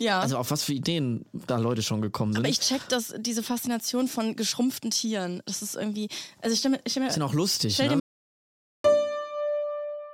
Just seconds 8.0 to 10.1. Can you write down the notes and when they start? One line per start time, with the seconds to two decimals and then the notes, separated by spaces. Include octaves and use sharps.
8.84 D5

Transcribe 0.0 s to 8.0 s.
Ja. Also auf was für Ideen da Leute schon gekommen sind. Aber ich check das, diese Faszination von geschrumpften Tieren. Das ist irgendwie, also ich stell mir, ich stell mir, sind auch lustig, stell dir ne?